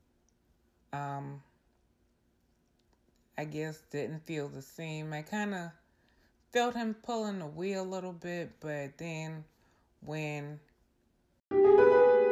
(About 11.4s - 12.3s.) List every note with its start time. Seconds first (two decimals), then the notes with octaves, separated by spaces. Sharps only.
11.51 G4
11.64 G#4
11.78 B4
11.92 B4